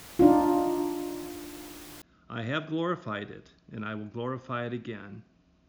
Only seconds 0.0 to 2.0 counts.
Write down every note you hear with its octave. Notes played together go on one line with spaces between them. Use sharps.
D4 D#4 F4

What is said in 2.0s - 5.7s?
I have glorified it, and I will glorify it again.